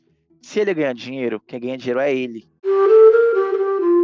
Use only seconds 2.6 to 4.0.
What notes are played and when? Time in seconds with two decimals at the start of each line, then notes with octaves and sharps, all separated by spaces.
2.65 G4
2.88 A4
3.12 A#4
3.34 G4
3.53 A4
3.58 G4
3.81 F4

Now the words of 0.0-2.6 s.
Se ele ganha dinheiro, quem ganha dinheiro é ele,